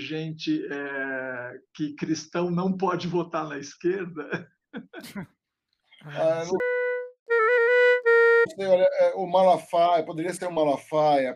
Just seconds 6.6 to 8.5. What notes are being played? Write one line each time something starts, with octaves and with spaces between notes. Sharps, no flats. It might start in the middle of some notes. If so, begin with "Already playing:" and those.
Already playing: B4
A#4
A4
B4
A#4
B4
A#4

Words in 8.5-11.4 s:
sei, olha, é, o Malafaia, poderia ser o Malafaia,